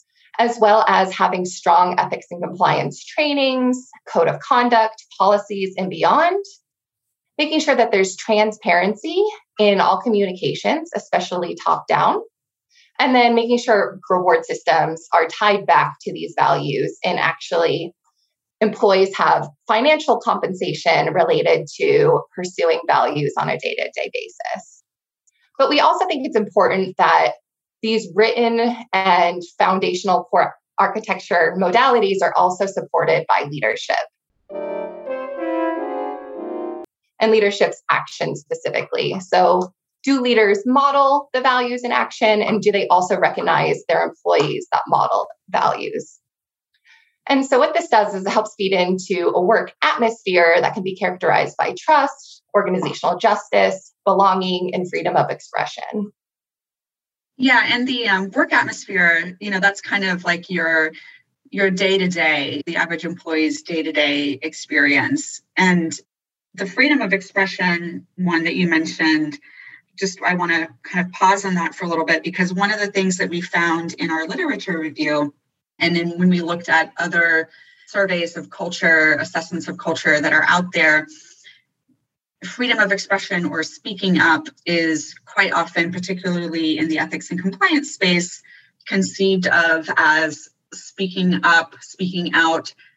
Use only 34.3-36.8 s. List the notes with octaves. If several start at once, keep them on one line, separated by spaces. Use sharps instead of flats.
F#3 A3 D#4 F4 G4 D5
C4 C5 C#5
E4 F4 C5
C#4 D4 F#4 G#4 C5
G#3 A#3 C4 D#4 F4 F#4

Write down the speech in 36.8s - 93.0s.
and leadership's action specifically. So, do leaders model the values in action and do they also recognize their employees that model values? And so, what this does is it helps feed into a work atmosphere that can be characterized by trust, organizational justice, belonging, and freedom of expression. Yeah, and the um, work atmosphere, you know, that's kind of like your your day to day, the average employee's day to day experience, and the freedom of expression one that you mentioned. Just I want to kind of pause on that for a little bit because one of the things that we found in our literature review and then when we looked at other surveys of culture, assessments of culture that are out there, freedom of expression or speaking up is quite often, particularly in the ethics and compliance space, conceived of as speaking up, speaking out